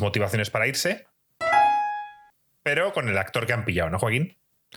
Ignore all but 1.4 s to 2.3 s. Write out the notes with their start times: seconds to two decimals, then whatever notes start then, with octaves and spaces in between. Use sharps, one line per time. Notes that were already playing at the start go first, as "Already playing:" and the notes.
1.41 E5
1.47 F5
1.52 G#5